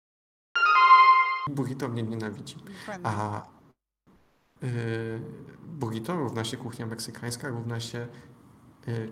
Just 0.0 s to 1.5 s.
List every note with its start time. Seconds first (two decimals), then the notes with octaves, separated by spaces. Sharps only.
0.56 F6
0.66 D#6
0.75 C6